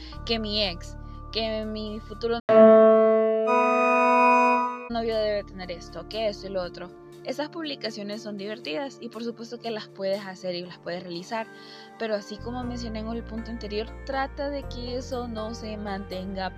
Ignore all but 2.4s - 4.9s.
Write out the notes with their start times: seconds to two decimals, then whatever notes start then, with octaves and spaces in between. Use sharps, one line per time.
2.49 A3
3.47 B3 D#6